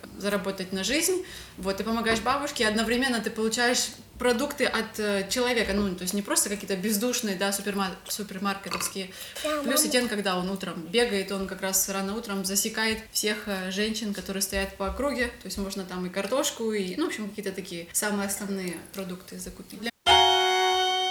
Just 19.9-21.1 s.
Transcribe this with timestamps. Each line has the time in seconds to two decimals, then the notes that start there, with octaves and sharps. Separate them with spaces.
20.07 F#4 F5 F#5 G#5 A#5 G7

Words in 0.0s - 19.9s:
заработать на жизнь, вот, ты помогаешь бабушке, и одновременно ты получаешь продукты от э, человека, ну, то есть не просто какие-то бездушные, да, супермар- супермаркетовские. Плюс Этьен, когда он утром бегает, он как раз рано утром засекает всех э, женщин, которые стоят по округе, то есть можно там и картошку, и, ну, в общем, какие-то такие самые основные продукты закупить. Для